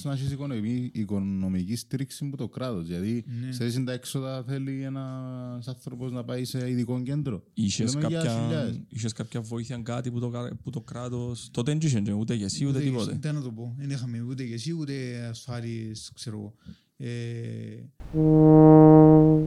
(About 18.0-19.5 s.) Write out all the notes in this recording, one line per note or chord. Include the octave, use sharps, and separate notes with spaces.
D#3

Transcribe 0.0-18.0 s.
να έχεις οικονομική, οικονομική στήριξη από το κράτος. Γιατί Ναι. ξέρεις τα έξοδα θέλει ένας άνθρωπος να πάει σε ειδικό κέντρο. Είχες Μιλάμε για κάποια, χιλιάδες. είχες κάποια βοήθεια, κάτι που το, κα- που το κράτος... Τότε δεν είχε ούτε για εσύ ούτε τίποτε. Δεν να το πω. Δεν είχαμε ούτε και εσύ ούτε ασφάλειες, ξέρω εγώ. Ε,